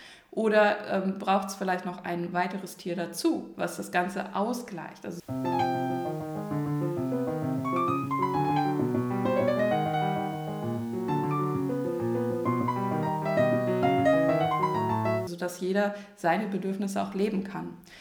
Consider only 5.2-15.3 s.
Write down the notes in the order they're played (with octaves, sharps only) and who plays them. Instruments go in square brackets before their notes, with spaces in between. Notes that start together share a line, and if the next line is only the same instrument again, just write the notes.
[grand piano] C3
F3 A5
G#5
C3 G5
C3
F3
D#3
D#3
G#3
D3
D3
F3
C3
B3
D#3
C3
C3
C#6
F3 D6
C#3 D#6
C#3
C6
F#3 B5
D3 G#5
D3 G#5
G5
F#3
B2
B2
G3
B2 C5
B2 C#5
D5
G#3 D#5
D#3 F#5
D#3
F#5
G3
D#3
D#3
G#3
A#2
A#2
F#3
D3 A5
D3
D6
F#3
C#3
B3
F3
A#2
B3
F3
B2 C6
B2
B5
G3
D#3
D#3 A#5
G3 E5
B2 D#5
B2
F#3
C#3 F5
C#3
D#5
E3
D#3 E5
D#3 F#5
C6
F#3 B5
A2 A#5
A2 A5
F#3 E5